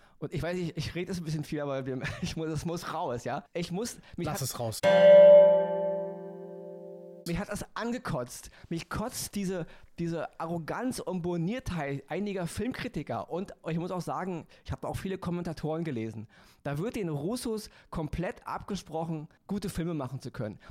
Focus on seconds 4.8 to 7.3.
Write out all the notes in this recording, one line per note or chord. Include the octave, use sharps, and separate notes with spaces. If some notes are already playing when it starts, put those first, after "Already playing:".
F3 G3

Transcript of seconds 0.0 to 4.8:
Und ich weiß nicht, ich rede es ein bisschen viel, aber ich muss, es muss raus, ja. Ich muss, mich Lass hat, es raus.